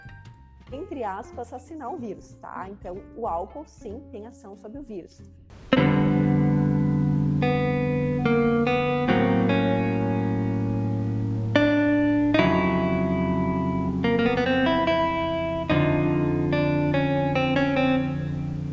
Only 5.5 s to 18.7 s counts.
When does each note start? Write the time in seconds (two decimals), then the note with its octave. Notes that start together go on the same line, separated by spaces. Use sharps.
5.73 C4
5.77 F2 D3 G3 B3
7.42 B3
8.26 A#3
8.67 B3
9.08 A2 F#3 A#3 C4
9.49 C#4
11.56 D4
12.34 D#4
12.39 F2 C#3 F#3 E4
14.04 A#3
14.19 A#3
14.26 B3
14.37 B3
14.46 C4
14.66 E4
14.87 E4
15.70 F2 D3 F3 D#4
16.53 D4
16.94 C#4
17.35 C4
17.56 C#4
17.76 C4